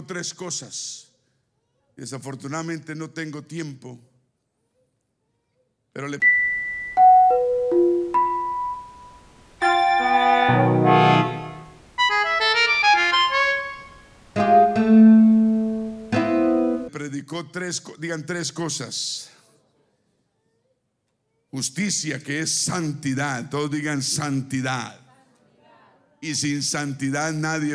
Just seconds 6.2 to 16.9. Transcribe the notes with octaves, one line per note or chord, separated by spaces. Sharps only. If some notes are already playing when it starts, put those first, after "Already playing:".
B6
F#5
B4
F4
B5
F4 G5 A6
B3
B2 D#3 F#3
A3 F4 G#4 F#5
B5
G#4
E5
A4
A#4
D6
G#5
F4
C6
C#5
G#3 F4 G4
A3
B3 C4 E4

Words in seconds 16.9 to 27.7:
predicó tres, digan tres cosas justicia que es santidad. Todos digan santidad. Y sin santidad nadie